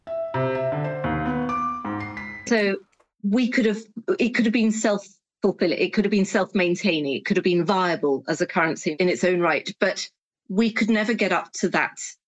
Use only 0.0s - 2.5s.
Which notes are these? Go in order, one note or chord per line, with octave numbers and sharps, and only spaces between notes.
E5
C3
E5
D3
C5
D#2
B3
D6
G#2
C7
B6